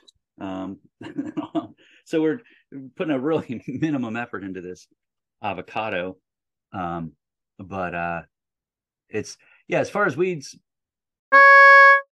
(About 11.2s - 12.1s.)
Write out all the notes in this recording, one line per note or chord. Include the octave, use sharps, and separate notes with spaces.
C#5